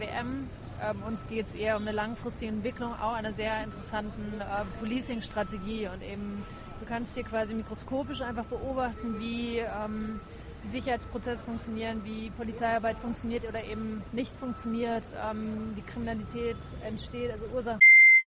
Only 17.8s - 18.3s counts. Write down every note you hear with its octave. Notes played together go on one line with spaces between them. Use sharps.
C7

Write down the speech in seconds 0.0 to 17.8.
WM. Ähm, uns geht es eher um eine langfristige Entwicklung, auch einer sehr interessanten äh, Policing-Strategie. Und eben, du kannst hier quasi mikroskopisch einfach beobachten, wie ähm, Sicherheitsprozesse funktionieren, wie Polizeiarbeit funktioniert oder eben nicht funktioniert, ähm, wie Kriminalität entsteht, also Ursachen